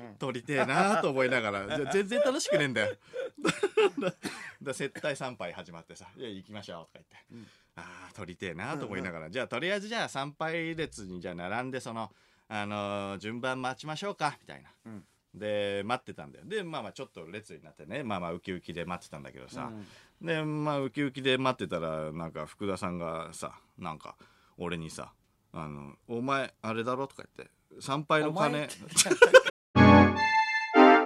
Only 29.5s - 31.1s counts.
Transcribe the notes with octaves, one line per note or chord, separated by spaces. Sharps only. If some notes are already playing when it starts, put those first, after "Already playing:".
F#2 B2 G#3 D4 G#5 C#6
A5 C7
C4 D#4 G4 A4 F5